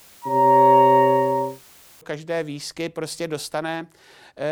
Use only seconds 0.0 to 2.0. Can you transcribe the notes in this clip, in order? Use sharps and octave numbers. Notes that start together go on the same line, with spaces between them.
C3 C#5 A#5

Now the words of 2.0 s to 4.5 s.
každé výzky prostě dostane